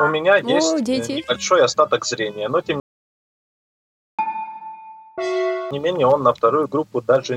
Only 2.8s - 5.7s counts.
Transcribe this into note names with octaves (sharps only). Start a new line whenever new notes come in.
A5
F#4 E5 F5